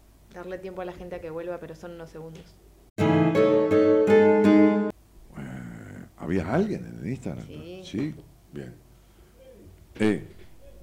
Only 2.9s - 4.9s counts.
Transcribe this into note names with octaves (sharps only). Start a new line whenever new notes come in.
C#3 E3 A3 D#4
A3 D#4 A4 C#5
A3 D#4 A4 C#5
G#3 D#4 A4
G#3 D#4 A4